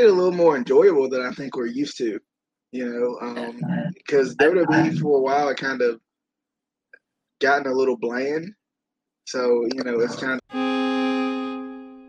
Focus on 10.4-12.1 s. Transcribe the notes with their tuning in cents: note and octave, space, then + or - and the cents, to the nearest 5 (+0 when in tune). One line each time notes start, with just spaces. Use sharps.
C4 +0 G#4 +0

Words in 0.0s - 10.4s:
it a little more enjoyable than I think we're used to you know, because um, WWE for a while it kind of gotten a little bland. So you know, it's kind